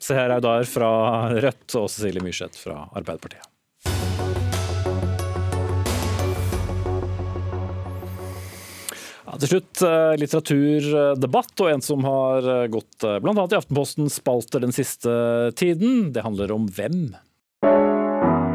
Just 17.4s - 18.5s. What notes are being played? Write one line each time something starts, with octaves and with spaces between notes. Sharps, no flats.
G#3 D4 F#4 C#5 E5
F#2 E3 B3